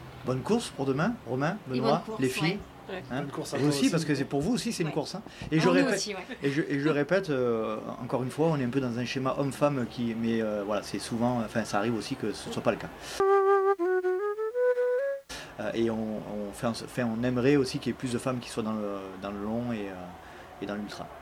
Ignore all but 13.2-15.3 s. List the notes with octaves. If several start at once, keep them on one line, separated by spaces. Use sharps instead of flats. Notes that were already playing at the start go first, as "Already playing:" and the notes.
Already playing: G4
F4
F#4
F#4
G#4
A4
B4
B4
C#5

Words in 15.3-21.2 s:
Euh, et on, on, fait, on aimerait aussi qu'il y ait plus de femmes qui soient dans le, dans le long et, euh, et dans l'ultra.